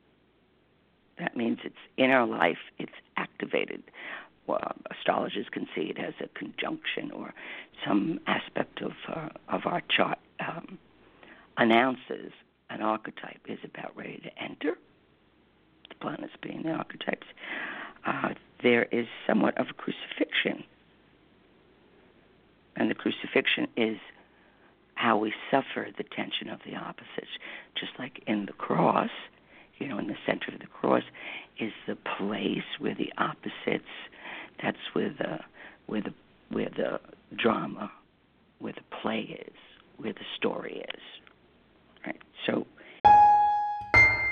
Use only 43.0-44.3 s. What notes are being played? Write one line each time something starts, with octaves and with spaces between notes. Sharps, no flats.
G#5
C7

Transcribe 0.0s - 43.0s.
that means it's in our life, it's activated. Well, astrologers can see it as a conjunction or some aspect of uh, of our chart um, announces an archetype is about ready to enter, the planets being the archetypes, uh, there is somewhat of a crucifixion. And the crucifixion is how we suffer the tension of the opposites. Just like in the cross, you know, in the center of the cross is the place where the opposites, that's where the, where the, where the drama, where the play is where the story is. Right? So